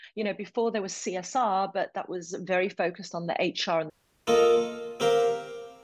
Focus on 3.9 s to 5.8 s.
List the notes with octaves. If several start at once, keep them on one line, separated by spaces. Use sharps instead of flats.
A#3 F4 A4 D#5
C4 G4 A#4 F5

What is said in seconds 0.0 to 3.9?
You know, before there was CSR, but that was very focused on the HR and